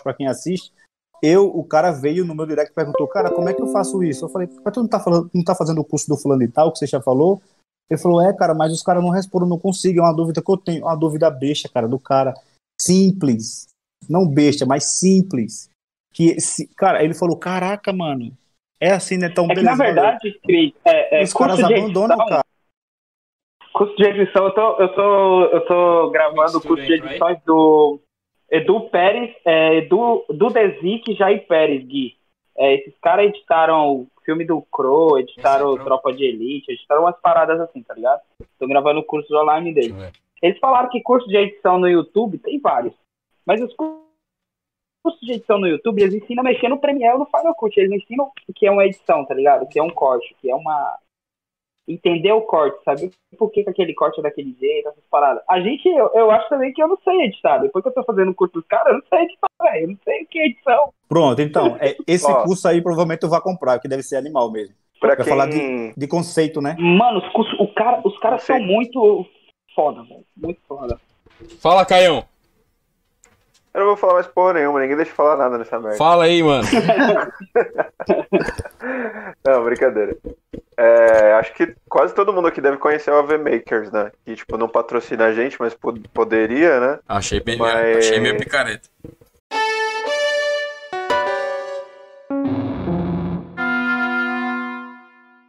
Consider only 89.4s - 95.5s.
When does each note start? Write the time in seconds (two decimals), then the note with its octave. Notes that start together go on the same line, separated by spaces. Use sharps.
89.55 A4
90.08 D5
90.93 F#4
91.10 D5 B5 F#6
91.27 G4 C#5
92.30 C#4
92.45 G#2 B2 C4
92.73 C2 F#2
92.87 E3 F3
93.59 B3 F4